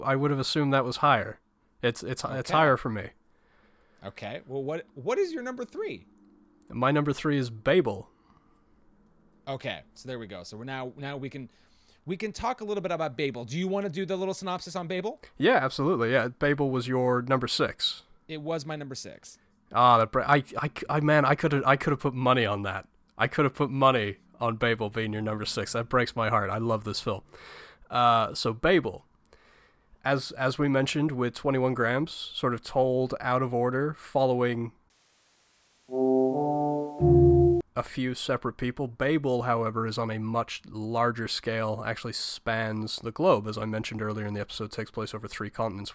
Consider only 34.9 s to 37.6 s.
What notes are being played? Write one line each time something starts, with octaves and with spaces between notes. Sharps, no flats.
C3
D3
D#2 C#3 F4